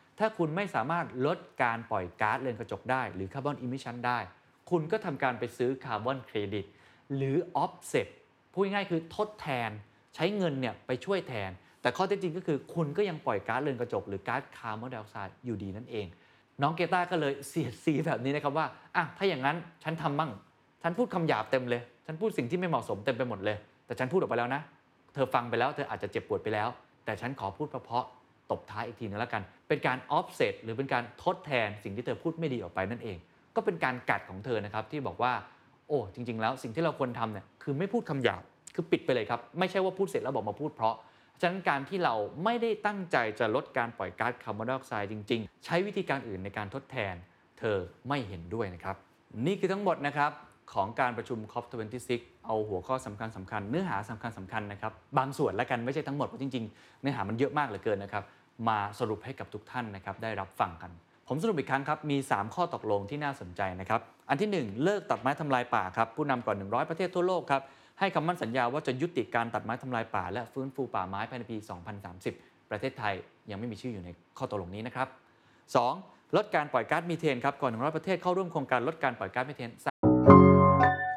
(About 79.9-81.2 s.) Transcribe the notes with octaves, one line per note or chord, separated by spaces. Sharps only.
B1
F#2 C#3 F#3 C6
F#5 A6